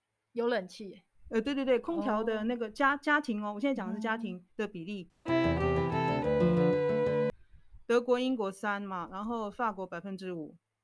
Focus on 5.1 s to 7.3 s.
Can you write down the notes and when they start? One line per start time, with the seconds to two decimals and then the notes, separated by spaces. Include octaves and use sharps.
5.27 C3 E4
5.44 E2
5.60 C3 G4
5.76 E3
5.92 C3 A4
6.08 D2
6.24 D2 B4
6.40 F3
6.57 D3 B4
6.73 D3
6.89 A3
7.06 D3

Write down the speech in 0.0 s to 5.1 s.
有冷气。呃，对对对，空调的那个家、哦、家庭哦，我现在讲的是家庭的比例。